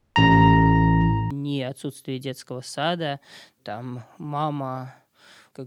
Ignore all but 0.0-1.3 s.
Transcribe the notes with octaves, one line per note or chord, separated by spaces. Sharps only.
A1 A#5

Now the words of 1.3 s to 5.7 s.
ни отсутствие детского сада. Там мама как